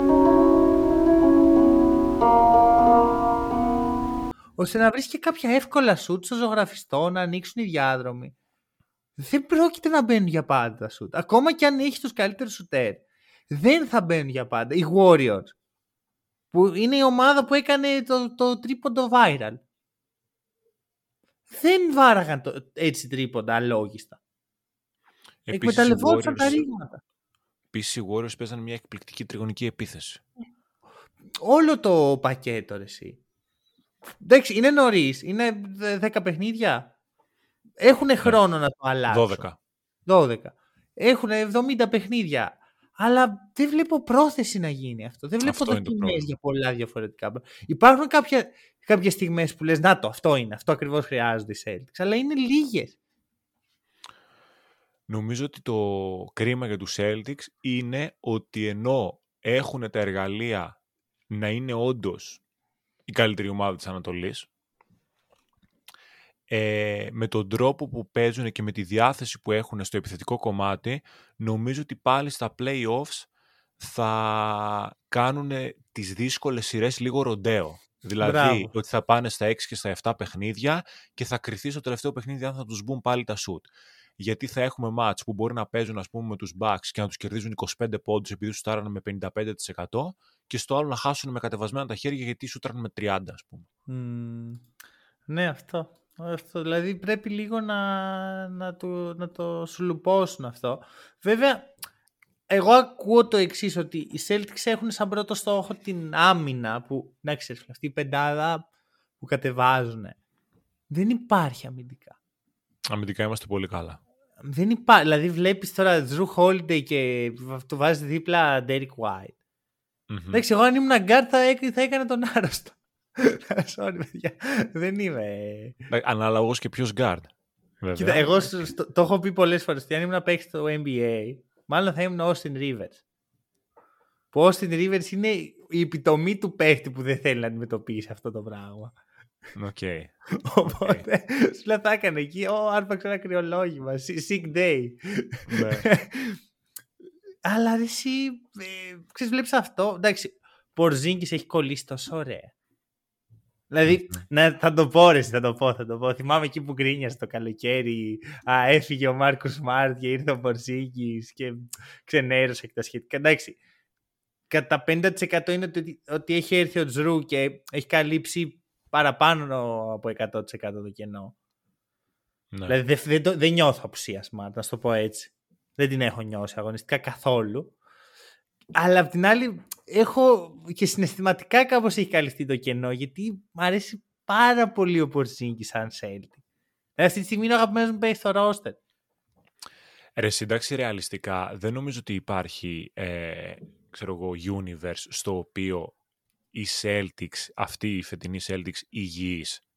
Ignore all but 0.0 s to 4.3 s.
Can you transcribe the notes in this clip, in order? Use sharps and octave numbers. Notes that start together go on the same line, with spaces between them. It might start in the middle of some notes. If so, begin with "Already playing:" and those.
Already playing: C#4 F#4
D#4
E4
D#4
E4
E4
C#4
B3
A#3
A#3
B3
A#3
B3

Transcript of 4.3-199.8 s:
ώστε να βρεις και κάποια εύκολα σουτ στο ζωγραφιστό, να ανοίξουν οι διάδρομοι. Δεν πρόκειται να μπαίνουν για πάντα τα σουτ. Ακόμα και αν έχεις τους καλύτερους σουτέρ. Δεν θα μπαίνουν για πάντα. Οι Warriors. Που είναι η ομάδα που έκανε το, το τρίποντο viral. Δεν βάραγαν το, έτσι τρίποντα αλόγιστα. Εκμεταλλευόντουσαν τα ρήγματα. Επίσης οι Warriors παίζαν μια εκπληκτική τριγωνική επίθεση. Όλο το πακέτο, ρε, εσύ. Εντάξει, είναι νωρίς. Είναι 10 παιχνίδια. Έχουν ναι. χρόνο να το αλλάξουν. 12. 12. Έχουν 70 παιχνίδια. Αλλά δεν βλέπω πρόθεση να γίνει αυτό. Δεν βλέπω δοκιμές για πολλά διαφορετικά. Υπάρχουν κάποια, κάποιες στιγμές που λες να το, αυτό είναι, αυτό ακριβώς χρειάζονται οι Celtics, αλλά είναι λίγες. Νομίζω ότι το κρίμα για τους Celtics είναι ότι ενώ έχουν τα εργαλεία να είναι όντως η καλύτερη ομάδα της Ανατολής, ε, με τον τρόπο που παίζουν και με τη διάθεση που έχουν στο επιθετικό κομμάτι, νομίζω ότι πάλι στα play-offs θα κάνουν τις δύσκολες σειρές λίγο ροντέο. Δηλαδή ότι θα πάνε στα 6 και στα 7 παιχνίδια και θα κρυθεί στο τελευταίο παιχνίδι αν θα τους μπουν πάλι τα shoot. Γιατί θα έχουμε μάτς που μπορεί να παίζουν ας πούμε με τους Bucks και να τους κερδίζουν 25 πόντους επειδή σου στάρανε με 55% και στο άλλο να χάσουν με κατεβασμένα τα χέρια γιατί σου με 30 ας πούμε. ναι αυτό. Αυτό, δηλαδή πρέπει λίγο να, να, το, να το σουλουπώσουν αυτό. Βέβαια, εγώ ακούω το εξής ότι οι Celtics έχουν σαν πρώτο στόχο την άμυνα που, να ξέρεις, αυτή η πεντάδα που κατεβάζουν. Δεν υπάρχει αμυντικά. Αμυντικά είμαστε πολύ καλά. Δεν υπάρχει. Δηλαδή βλέπεις τώρα Jrue Holiday και το βάζει δίπλα Derek White. Mm-hmm. Εντάξει, εγώ αν ήμουν γκάρ θα, θα έκανα τον άρρωστο. Sorry, παιδιά. Δεν είμαι. Ανάλογα και ποιος guard. Κοίτα, εγώ το έχω πει πολλές φορές ότι αν ήμουν παίχτης του NBA, μάλλον θα ήμουν ο Austin Rivers. Που ο Austin Rivers είναι η επιτομή του παίχτη που δεν θέλει να αντιμετωπίσει αυτό το πράγμα. Οκ. Οπότε σου λέω θα έκανα εκεί, Ω, άρπαξε ένα κρυολόγημα. Sick day. Ναι. Αλλά εσύ, ε, ξέρεις, βλέπεις αυτό. Εντάξει, Πορζίνκης έχει κολλήσει τόσο ωραία. Δηλαδή, ναι, θα το πω, ρε, θα το πω, θα το πω. Θυμάμαι εκεί που γκρίνιασε το καλοκαίρι. Α, έφυγε ο Μάρκος Σμαρτ και ήρθε ο Πορσίκη και ξενέρωσε και τα σχετικά. Εντάξει. Κατά 50% είναι ότι, ότι έχει έρθει ο Τζρου και έχει καλύψει παραπάνω από 100% το κενό. Ναι. Δηλαδή δεν, δεν, δεν νιώθω απουσία Smart, να σου το πω έτσι. Δεν την έχω νιώσει αγωνιστικά καθόλου. Αλλά απ' την άλλη, έχω και συναισθηματικά κάπως έχει καλυφθεί το κενό, γιατί μου αρέσει πάρα πολύ ο Πορζίνκη σαν Σέλτη. Δηλαδή αυτή τη στιγμή είναι ο αγαπημένος μου παίχτη στο ρόστερ. Ρε, συντάξει ρεαλιστικά, δεν νομίζω ότι υπάρχει, ε, ξέρω εγώ, universe στο οποίο οι Celtics, αυτή η φετινή Celtics υγιείς,